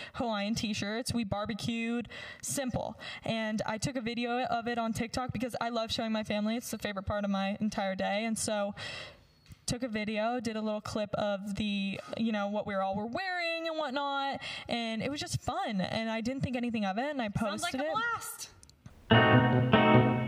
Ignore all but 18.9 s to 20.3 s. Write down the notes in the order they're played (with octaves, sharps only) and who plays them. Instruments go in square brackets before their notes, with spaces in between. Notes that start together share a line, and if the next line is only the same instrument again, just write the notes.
[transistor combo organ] A#2 [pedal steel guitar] A3 C4 D#4 F#4
[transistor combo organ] B2
B2
[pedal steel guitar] A3 C4 D#4 F#4
[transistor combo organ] B2